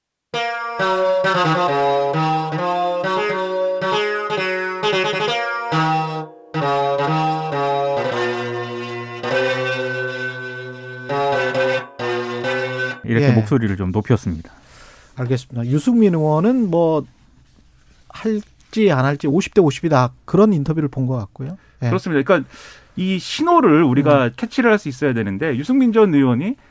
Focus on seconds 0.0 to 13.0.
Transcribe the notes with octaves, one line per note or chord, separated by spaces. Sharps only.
A#3
F#3
F#3
F3
D#3
F3
C#3
D#3
D#3
F3
F#3
G#3
F#3
F#3
G#3
G#3
F#3
G#3
F#3
G#3
F#3
G#3
A#3
D#3
D#3
C#3
C#3
D#3
C#3
A#2
B2
A#2
A#2
B2
C#3
B2
B2
A#2
B2